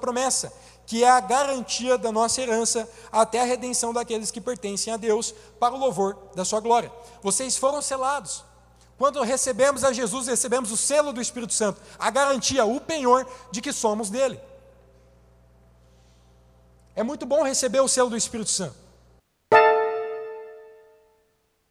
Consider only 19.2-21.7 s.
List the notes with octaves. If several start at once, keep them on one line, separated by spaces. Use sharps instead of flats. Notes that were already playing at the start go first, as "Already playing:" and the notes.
A4 D#5 F5 A5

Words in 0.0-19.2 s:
promessa, que é a garantia da nossa herança até a redenção daqueles que pertencem a Deus, para o louvor da sua glória. Vocês foram selados. Quando recebemos a Jesus, recebemos o selo do Espírito Santo, a garantia, o penhor de que somos dele. É muito bom receber o selo do Espírito Santo.